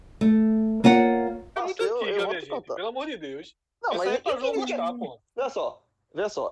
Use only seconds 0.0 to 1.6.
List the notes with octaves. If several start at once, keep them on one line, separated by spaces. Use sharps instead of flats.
A3
A#3 F4 C#5 F#5